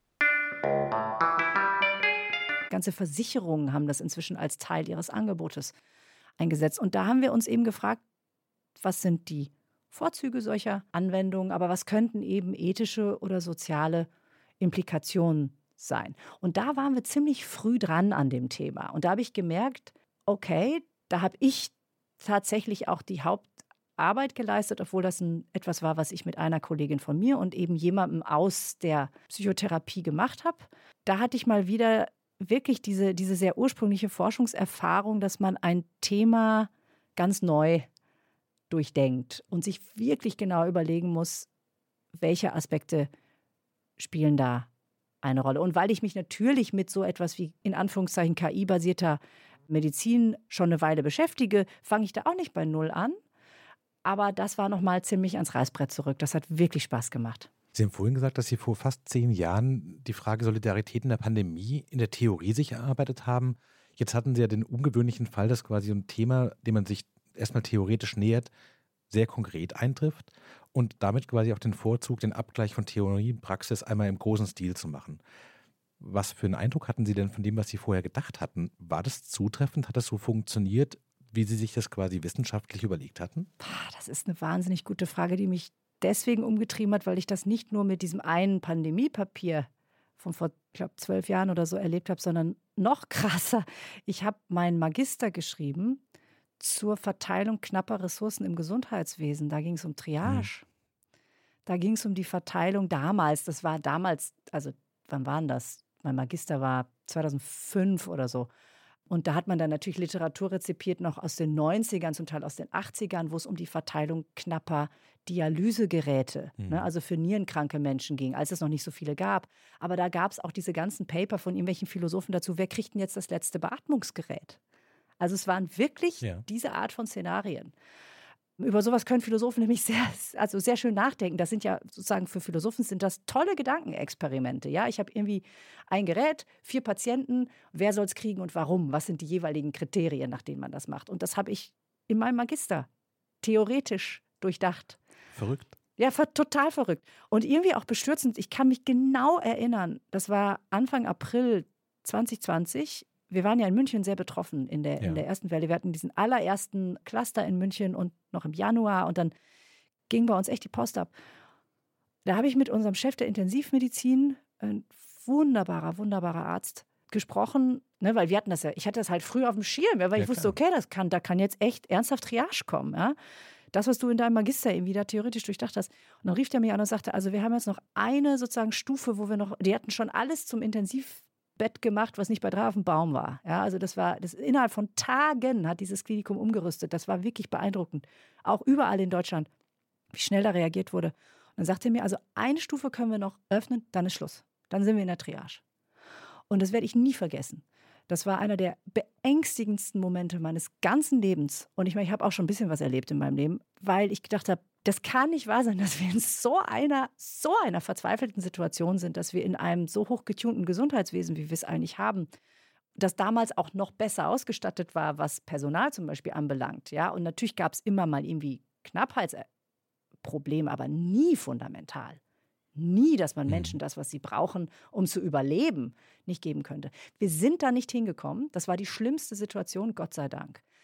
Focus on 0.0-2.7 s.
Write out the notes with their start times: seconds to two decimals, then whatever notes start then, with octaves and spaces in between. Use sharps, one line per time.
0.21 D4
0.64 C#2
0.92 A2
1.21 E3
1.39 E4
1.56 G3
1.82 D5
2.03 G#4
2.33 F5
2.49 D4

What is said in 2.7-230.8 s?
Ganze Versicherungen haben das inzwischen als Teil ihres Angebotes eingesetzt. Und da haben wir uns eben gefragt, was sind die Vorzüge solcher Anwendungen, aber was könnten eben ethische oder soziale Implikationen sein. Und da waren wir ziemlich früh dran an dem Thema. Und da habe ich gemerkt, okay, da habe ich tatsächlich auch die Hauptarbeit geleistet, obwohl das ein, etwas war, was ich mit einer Kollegin von mir und eben jemandem aus der Psychotherapie gemacht habe. Da hatte ich mal wieder wirklich diese, diese sehr ursprüngliche Forschungserfahrung, dass man ein Thema ganz neu durchdenkt und sich wirklich genau überlegen muss, welche Aspekte spielen da eine Rolle. Und weil ich mich natürlich mit so etwas wie in Anführungszeichen KI-basierter Medizin schon eine Weile beschäftige, fange ich da auch nicht bei Null an. Aber das war nochmal ziemlich ans Reißbrett zurück. Das hat wirklich Spaß gemacht. Sie haben vorhin gesagt, dass Sie vor fast zehn Jahren die Frage Solidarität in der Pandemie in der Theorie sich erarbeitet haben. Jetzt hatten Sie ja den ungewöhnlichen Fall, dass quasi ein Thema, dem man sich erstmal theoretisch nähert, sehr konkret eintrifft und damit quasi auch den Vorzug, den Abgleich von Theorie und Praxis einmal im großen Stil zu machen. Was für einen Eindruck hatten Sie denn von dem, was Sie vorher gedacht hatten? War das zutreffend? Hat das so funktioniert, wie Sie sich das quasi wissenschaftlich überlegt hatten? Das ist eine wahnsinnig gute Frage, die mich deswegen umgetrieben hat, weil ich das nicht nur mit diesem einen Pandemiepapier von vor, ich glaube, zwölf Jahren oder so erlebt habe, sondern noch krasser. Ich habe meinen Magister geschrieben zur Verteilung knapper Ressourcen im Gesundheitswesen. Da ging es um Triage. Mhm. Da ging es um die Verteilung damals. Das war damals, also wann waren das? Mein Magister war 2005 oder so. Und da hat man dann natürlich Literatur rezipiert, noch aus den 90ern, zum Teil aus den 80ern, wo es um die Verteilung knapper Dialysegeräte, mhm. ne, also für nierenkranke Menschen ging, als es noch nicht so viele gab. Aber da gab es auch diese ganzen Paper von irgendwelchen Philosophen dazu, wer kriegt denn jetzt das letzte Beatmungsgerät? Also es waren wirklich ja. diese Art von Szenarien. Über sowas können Philosophen nämlich sehr, also sehr schön nachdenken. Das sind ja sozusagen für Philosophen sind das tolle Gedankenexperimente. Ja, ich habe irgendwie ein Gerät, vier Patienten. Wer soll es kriegen und warum? Was sind die jeweiligen Kriterien, nach denen man das macht? Und das habe ich in meinem Magister theoretisch durchdacht. Verrückt. Ja, total verrückt. Und irgendwie auch bestürzend. Ich kann mich genau erinnern, das war Anfang April 2020 wir waren ja in München sehr betroffen in der, ja. in der ersten Welle. Wir hatten diesen allerersten Cluster in München und noch im Januar und dann ging bei uns echt die Post ab. Da habe ich mit unserem Chef der Intensivmedizin, ein wunderbarer, wunderbarer Arzt, gesprochen, ne, weil wir hatten das ja, ich hatte das halt früh auf dem Schirm, weil ja, ich wusste, okay, das kann, da kann jetzt echt ernsthaft Triage kommen. Ja? Das, was du in deinem Magister irgendwie da theoretisch durchdacht hast. Und dann rief der mich an und sagte, also wir haben jetzt noch eine sozusagen Stufe, wo wir noch, die hatten schon alles zum Intensiv Bett gemacht, was nicht bei drei auf Baum war. Ja, also das war, das innerhalb von Tagen hat dieses Klinikum umgerüstet. Das war wirklich beeindruckend. Auch überall in Deutschland, wie schnell da reagiert wurde. Und dann sagte er mir, also eine Stufe können wir noch öffnen, dann ist Schluss. Dann sind wir in der Triage. Und das werde ich nie vergessen. Das war einer der beängstigendsten Momente meines ganzen Lebens. Und ich meine, ich habe auch schon ein bisschen was erlebt in meinem Leben, weil ich gedacht habe, das kann nicht wahr sein, dass wir in so einer, so einer verzweifelten Situation sind, dass wir in einem so hochgetunten Gesundheitswesen, wie wir es eigentlich haben, das damals auch noch besser ausgestattet war, was Personal zum Beispiel anbelangt. Ja, und natürlich gab es immer mal irgendwie Knappheitsprobleme, aber nie fundamental. Nie, dass man mhm. Menschen das, was sie brauchen, um zu überleben, nicht geben könnte. Wir sind da nicht hingekommen. Das war die schlimmste Situation, Gott sei Dank.